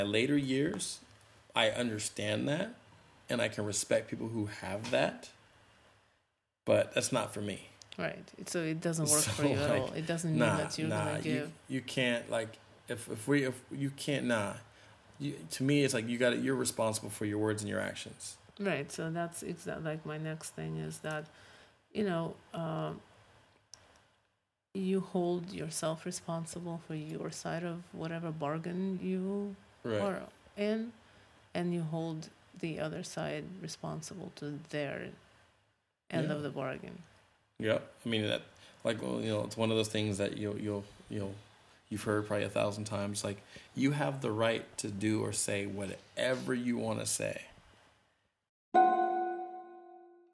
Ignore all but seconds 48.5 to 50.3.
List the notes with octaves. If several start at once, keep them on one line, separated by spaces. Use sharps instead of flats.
F4 F#5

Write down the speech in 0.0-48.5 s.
later years, I understand that, and I can respect people who have that. But that's not for me. Right so it doesn't work for So, you at like, all it doesn't mean Nah, that you're nah. gonna give You you can't like if if we if you can't nah. You, to me, it's like you got it, you're responsible for your words and your actions. Right. So that's exactly like my next thing is that, you know, um, you hold yourself responsible for your side of whatever bargain you Right. are in, and you hold the other side responsible to their end Yeah. of the bargain. Yep. I mean that like well, you know, it's one of those things that you'll you'll you'll you've heard probably a thousand times. Like you have the right to do or say whatever you want to say.